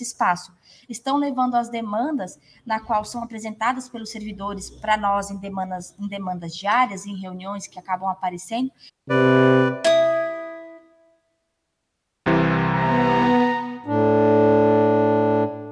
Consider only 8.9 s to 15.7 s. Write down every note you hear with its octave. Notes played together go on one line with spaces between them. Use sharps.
C3 B4 D5
E4 D#6
C2 C3 E3
B3 A#5
A2 D4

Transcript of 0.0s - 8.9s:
espaço, estão levando as demandas, na qual são apresentadas pelos servidores para nós em demandas, em demandas diárias, em reuniões que acabam aparecendo.